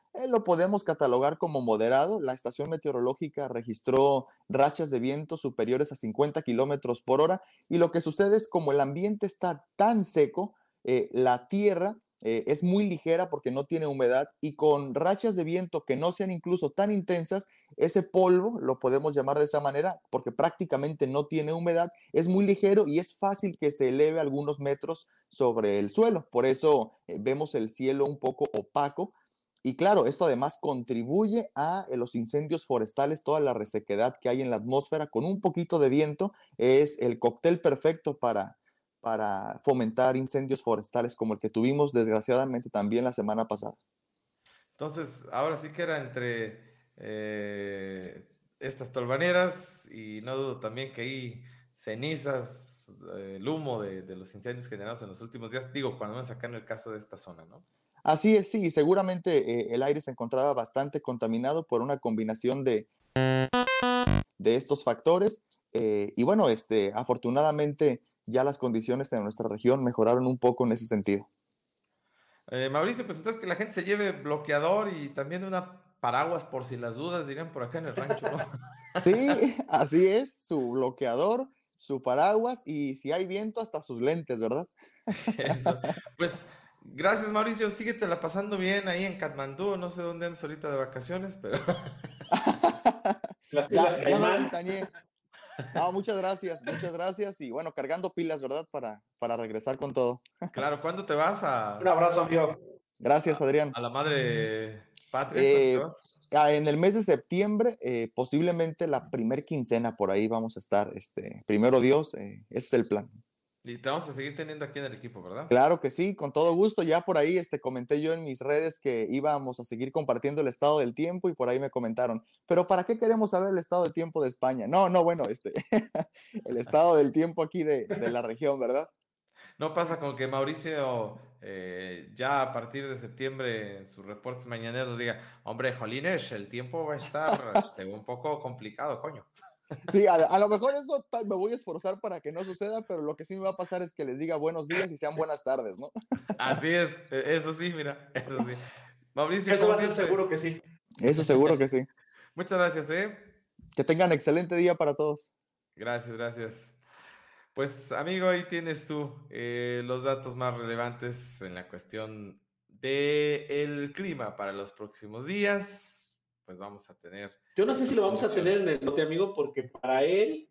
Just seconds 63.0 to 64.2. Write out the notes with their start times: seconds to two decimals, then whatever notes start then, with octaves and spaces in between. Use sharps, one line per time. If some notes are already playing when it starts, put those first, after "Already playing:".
63.16 C3
63.53 B3
63.67 C5
63.82 B3
64.07 G1